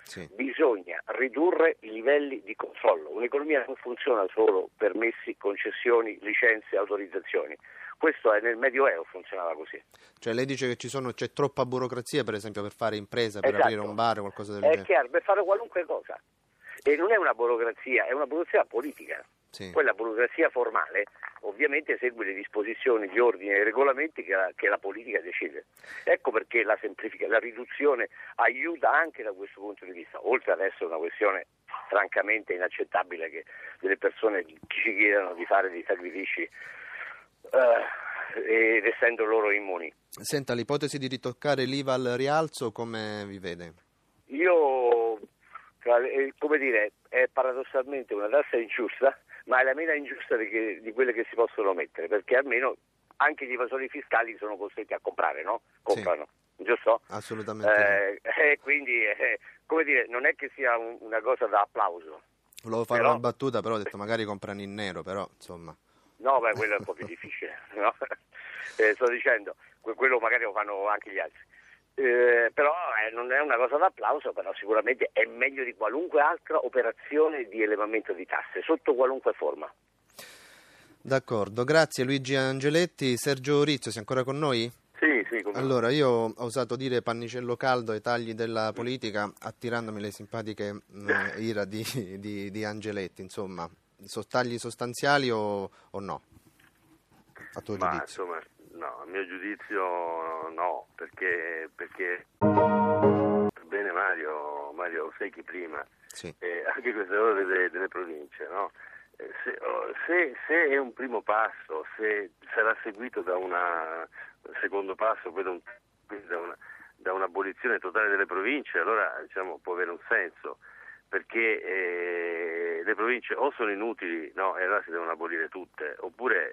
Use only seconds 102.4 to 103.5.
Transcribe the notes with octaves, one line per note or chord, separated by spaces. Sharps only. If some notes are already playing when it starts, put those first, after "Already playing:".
G#2 D#3 A#4 D#5
A#4 D#5
G#2 D#3 G#4 C#5